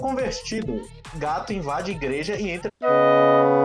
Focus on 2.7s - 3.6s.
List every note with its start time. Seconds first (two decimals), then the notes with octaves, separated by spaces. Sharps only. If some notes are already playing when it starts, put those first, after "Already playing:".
2.84 C#3 B3 D#5